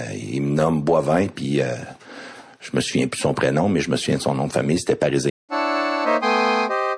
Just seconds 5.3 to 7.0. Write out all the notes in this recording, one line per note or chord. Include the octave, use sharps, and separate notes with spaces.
D4 E4 C#5 F#5 A5 E6
A#3 D#4 C5 C#5 D#5 E5
A3 B3 G5 G#5 C6 D#6
G4 C5 D#5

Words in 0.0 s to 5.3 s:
il me nomme Boivin, puis euh, je me souviens plus de son prénom, mais je me souviens de son nom de famille, c'était Parisé.